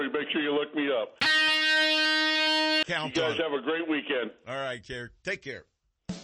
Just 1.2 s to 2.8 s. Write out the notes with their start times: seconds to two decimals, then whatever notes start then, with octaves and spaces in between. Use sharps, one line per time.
1.22 C#4
1.26 D#4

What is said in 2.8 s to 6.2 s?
Count you guys on have a great weekend. All right, care. Take care.